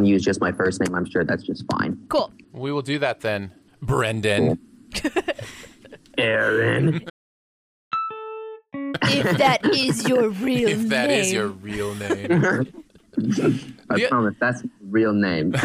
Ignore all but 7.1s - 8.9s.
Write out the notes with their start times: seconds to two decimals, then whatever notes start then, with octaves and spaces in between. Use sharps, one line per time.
7.93 E6
8.10 A4
8.74 C#4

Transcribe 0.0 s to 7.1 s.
to use just my first name, I'm sure that's just fine. Cool. We will do that then, Brendan. Aaron.